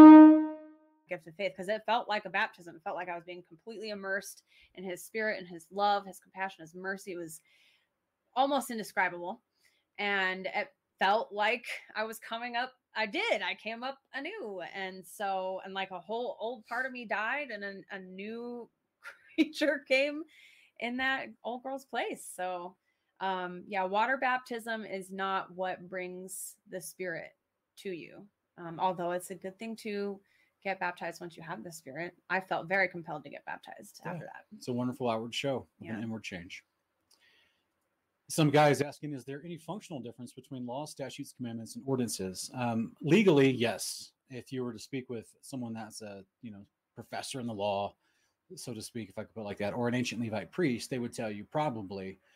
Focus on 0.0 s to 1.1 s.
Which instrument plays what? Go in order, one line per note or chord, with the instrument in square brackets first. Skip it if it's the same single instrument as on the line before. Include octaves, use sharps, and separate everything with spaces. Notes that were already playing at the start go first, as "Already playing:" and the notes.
Already playing: [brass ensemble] D#4